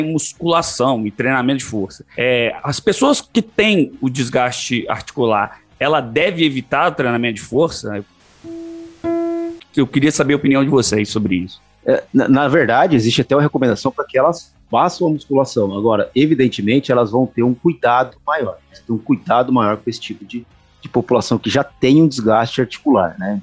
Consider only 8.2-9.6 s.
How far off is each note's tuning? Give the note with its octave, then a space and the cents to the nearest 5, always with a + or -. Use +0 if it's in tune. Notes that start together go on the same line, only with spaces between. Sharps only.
E4 +15
E4 +35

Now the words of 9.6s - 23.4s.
Eu queria saber a opinião de vocês sobre isso. É, na, na, verdade, existe até uma recomendação para que elas façam a musculação. Agora, evidentemente, elas vão ter um cuidado maior. Ter um cuidado maior com esse tipo de, de população que já tem um desgaste articular, né?